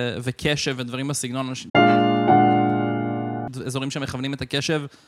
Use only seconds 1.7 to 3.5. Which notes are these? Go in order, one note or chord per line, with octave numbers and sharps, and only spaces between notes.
A#2 G#3 D4 F4 F5
A#2 G#3 D4 F4 F#5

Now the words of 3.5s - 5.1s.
אזורים שמכוונים את הקשב,